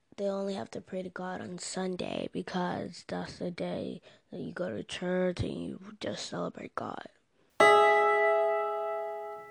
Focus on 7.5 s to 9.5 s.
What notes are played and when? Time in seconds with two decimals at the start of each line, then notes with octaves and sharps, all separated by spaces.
7.60 G#4 E5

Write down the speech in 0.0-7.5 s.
they only have to pray to God on Sunday because that's the day that you go to church and you just celebrate God.